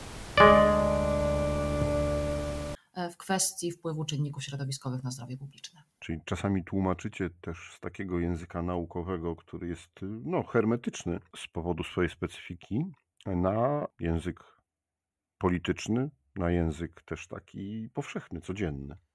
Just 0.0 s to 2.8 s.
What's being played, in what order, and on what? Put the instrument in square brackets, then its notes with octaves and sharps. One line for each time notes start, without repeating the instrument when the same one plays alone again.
[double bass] D2 D4 [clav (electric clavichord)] G#3 D5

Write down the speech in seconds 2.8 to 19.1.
e, w kwestii wpływu czynników środowiskowych na zdrowie publiczne. Czyli czasami tłumaczycie też z takiego języka naukowego, który jest no, hermetyczny z powodu swojej specyfiki, na język polityczny na język też taki powszechny, codzienny.